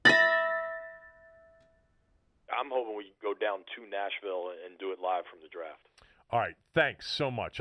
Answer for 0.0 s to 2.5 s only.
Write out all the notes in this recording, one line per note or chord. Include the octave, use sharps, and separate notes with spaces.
E5 B5 A6 A#6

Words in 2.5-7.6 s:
I'm hoping we go down to Nashville and do it live from the draft. All right. Thanks so much.